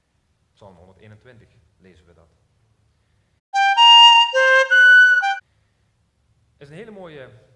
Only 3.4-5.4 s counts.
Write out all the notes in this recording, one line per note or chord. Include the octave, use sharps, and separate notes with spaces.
G5
A#5
C5
F#6
G5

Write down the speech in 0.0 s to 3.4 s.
Psalm 121 lezen we dat.